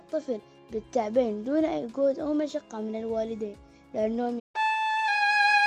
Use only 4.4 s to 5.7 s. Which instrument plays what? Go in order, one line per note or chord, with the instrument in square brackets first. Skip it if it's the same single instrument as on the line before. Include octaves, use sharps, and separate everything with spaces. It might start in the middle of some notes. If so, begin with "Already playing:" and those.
[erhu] A5
G#5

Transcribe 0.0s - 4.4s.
الطفل بالتعبين دون أي جهد أو مشقة من الوالدين لأنهم